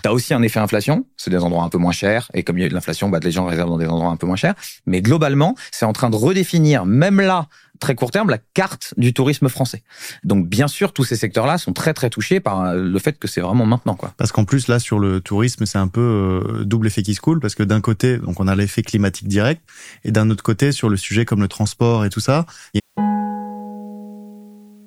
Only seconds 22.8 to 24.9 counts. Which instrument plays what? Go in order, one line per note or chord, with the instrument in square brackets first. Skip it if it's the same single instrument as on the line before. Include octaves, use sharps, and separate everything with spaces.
[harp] G#3 B4 G#5